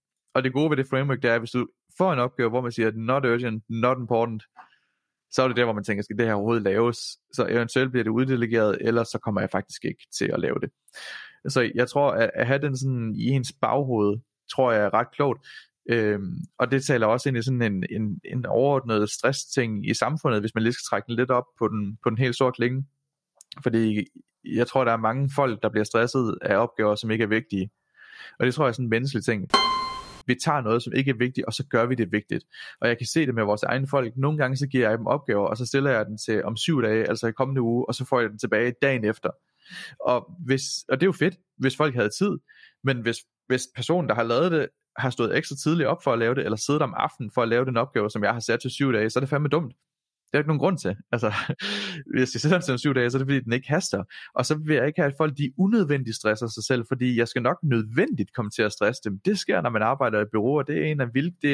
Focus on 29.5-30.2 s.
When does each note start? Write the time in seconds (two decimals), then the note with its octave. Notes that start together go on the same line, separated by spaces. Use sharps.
29.54 C6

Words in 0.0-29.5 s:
og det gode ved det framework, det er, at hvis du får en opgave, hvor man siger, not urgent, not important, så er det der, hvor man tænker, skal det her overhovedet laves? Så eventuelt bliver det uddelegeret, eller så kommer jeg faktisk ikke til at lave det. Så jeg tror, at, at have den sådan i ens baghoved, tror jeg er ret klogt. Øhm, og det taler også ind i sådan en, en, en overordnet stressting i samfundet, hvis man lige skal trække den lidt op på den, på den helt store klinge. Fordi jeg tror, der er mange folk, der bliver stresset af opgaver, som ikke er vigtige. Og det tror jeg er sådan en menneskelig ting.